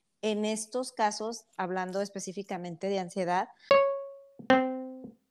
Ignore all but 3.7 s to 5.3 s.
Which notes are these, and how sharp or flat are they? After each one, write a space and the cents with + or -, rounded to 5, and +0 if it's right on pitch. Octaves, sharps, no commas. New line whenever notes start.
C#5 -5
C4 -15